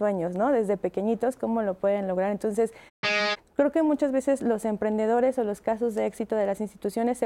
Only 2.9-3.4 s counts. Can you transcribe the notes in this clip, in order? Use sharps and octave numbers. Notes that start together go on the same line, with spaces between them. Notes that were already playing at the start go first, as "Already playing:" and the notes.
G#3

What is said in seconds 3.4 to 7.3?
Creo que muchas veces los emprendedores o los casos de éxito de las instituciones se